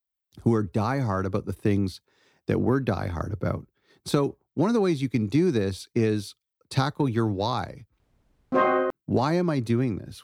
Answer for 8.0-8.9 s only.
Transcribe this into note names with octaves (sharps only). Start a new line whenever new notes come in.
C4 F#4 C5 D#5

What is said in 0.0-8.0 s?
who are diehard about the things that we're diehard about. So, one of the ways you can do this is tackle your why.